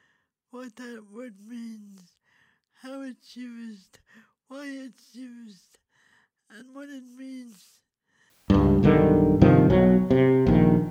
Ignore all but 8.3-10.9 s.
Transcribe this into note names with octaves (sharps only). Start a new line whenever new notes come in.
C#2 G2
B1 G2 D3 D#3
G2 C3 D#3 F3
B1 F#3
C3
A#1 D#3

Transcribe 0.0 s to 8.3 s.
what that word means, how it's used, why it's used, and what it means